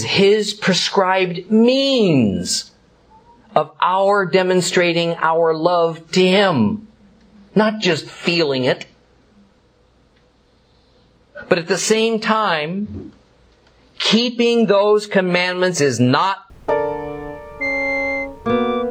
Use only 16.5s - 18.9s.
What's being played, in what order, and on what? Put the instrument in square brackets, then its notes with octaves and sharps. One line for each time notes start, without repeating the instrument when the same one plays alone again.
[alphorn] D3 [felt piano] A4 A#4 D5
[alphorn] C#4 [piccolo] C7
[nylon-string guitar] A#3 B3 [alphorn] F#4 [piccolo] D6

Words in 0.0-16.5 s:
His prescribed means of our demonstrating our love to Him. Not just feeling it. But at the same time, keeping those commandments is not